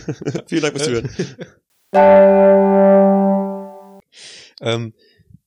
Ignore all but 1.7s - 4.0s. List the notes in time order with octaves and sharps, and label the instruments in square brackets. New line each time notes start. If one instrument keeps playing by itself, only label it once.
[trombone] G3 [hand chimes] D5 F#5 A5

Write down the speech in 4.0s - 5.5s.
ähm,